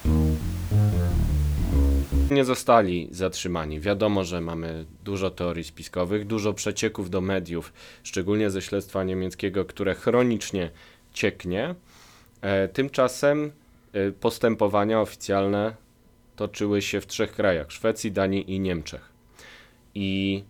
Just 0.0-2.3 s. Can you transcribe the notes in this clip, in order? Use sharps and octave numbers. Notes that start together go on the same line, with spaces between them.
D#2
F1
G#2
F2
D1
D2
F1
C#2
C#2